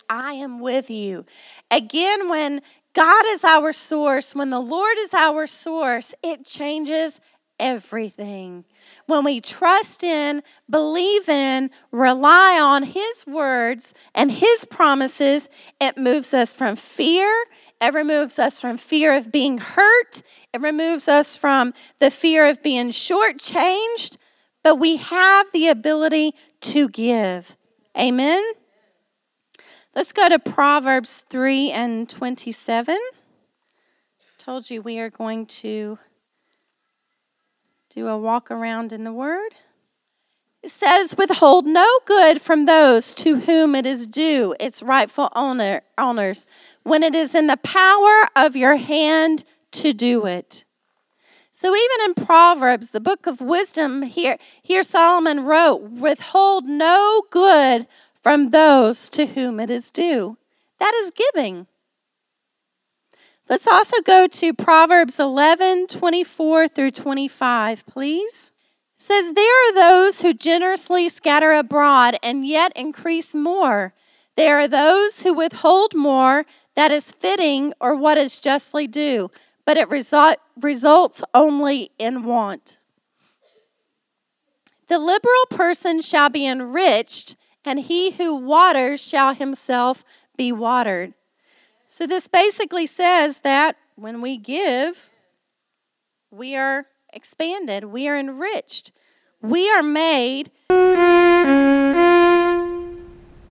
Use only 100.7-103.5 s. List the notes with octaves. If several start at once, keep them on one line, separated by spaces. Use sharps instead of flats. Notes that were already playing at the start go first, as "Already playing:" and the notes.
Already playing: F#4
F4
C#4
F4